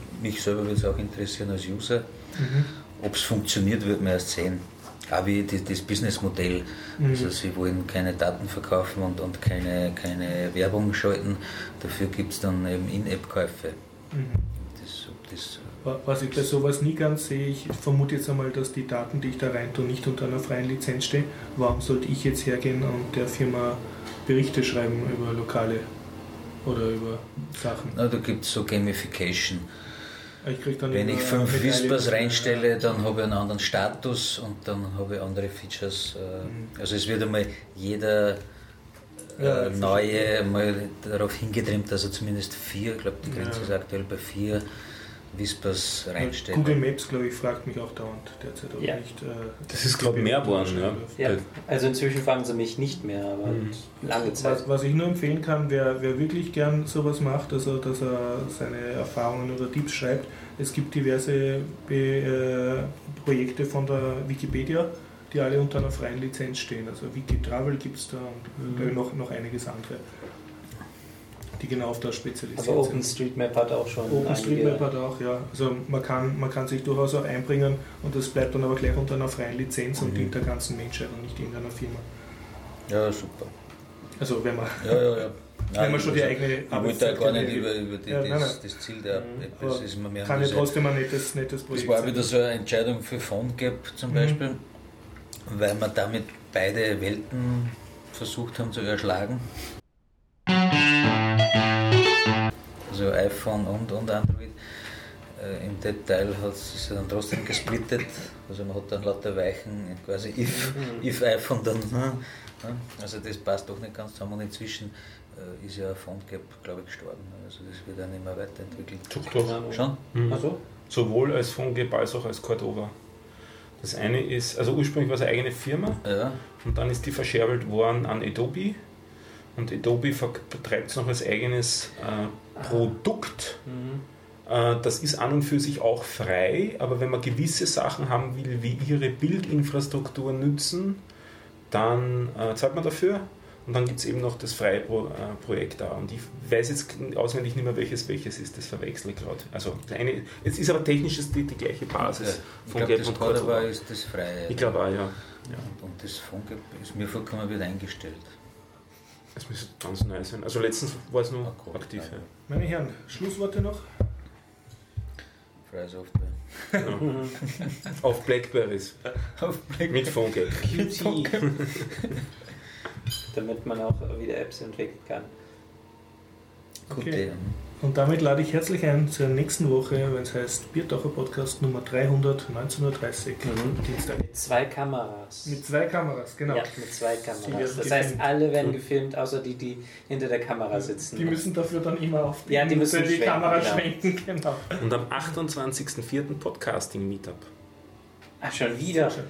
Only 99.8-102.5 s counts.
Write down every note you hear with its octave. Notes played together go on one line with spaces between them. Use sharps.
F#3
D3
A2
E5
A2
F#4
A4
A2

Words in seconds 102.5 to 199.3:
Also iPhone und, und Android. Äh, Im Detail hat es sich dann trotzdem gesplittet. Also man hat dann lauter Weichen, quasi if, Mhm. if iPhone dann. hm, ja. Also das passt doch nicht ganz zusammen. Und inzwischen äh, ist ja PhoneGap, glaube ich, gestorben. Also das wird dann immer weiterentwickelt. Doch. Schon? Mhm. Also, Sowohl als PhoneGap als auch als Cordova. Das eine ist, also ursprünglich war es eine eigene Firma Ja. und dann ist die verscherbelt worden an Adobe. Und Adobe vertreibt es noch als eigenes äh, Produkt. mhm. Äh, Das ist an und für sich auch frei, aber wenn man gewisse Sachen haben will, wie ihre Bildinfrastruktur nützen, dann äh, zahlt man dafür. Und dann gibt es eben noch das freie Pro, äh, Projekt da. Und ich weiß jetzt auswendig nicht mehr, welches welches ist, das verwechsel ich gerade. Also der eine, es ist aber technisch die, die gleiche Basis Ich von das und Cordova ist das freie. Ich glaube auch, ja. Und, und das PhoneGap ist mir vollkommen wieder eingestellt. Es müsste ganz neu sein. Also letztens war es nur Ah, cool. aktiv. Ja. Meine Herren, Schlussworte noch? Freie Software. Genau. Auf Blackberries Auf mit PhoneGap. Qt. Damit man auch wieder Apps entwickeln kann. Okay. Und damit lade ich herzlich ein zur nächsten Woche, wenn es heißt Biertaucher Podcast Nummer 300, 19.30 Uhr, Mhm. Dienstag. Mit zwei Kameras. Mit zwei Kameras, genau. Ja, mit zwei Die Kameras. Das heißt, alle werden gefilmt, außer die, die hinter der Kamera sitzen. Die müssen dafür dann immer auf Ja, die müssen die Kamera genau. schwenken. Genau. Und am 28.04. Podcasting-Meetup. Ach, schon wieder.